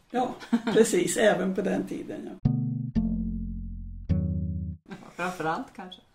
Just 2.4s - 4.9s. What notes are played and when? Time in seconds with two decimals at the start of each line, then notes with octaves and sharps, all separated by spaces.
2.45 B2 D3 A3 B3
2.95 F1 F3 A3 A#3
4.09 E2 G2 D#3 F#3